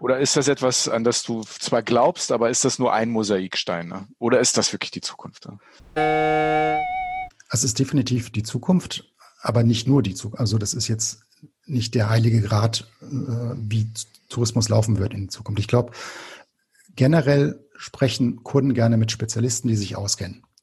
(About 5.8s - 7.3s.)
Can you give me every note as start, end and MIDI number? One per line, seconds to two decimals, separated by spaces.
5.97 6.77 51
5.97 7.23 78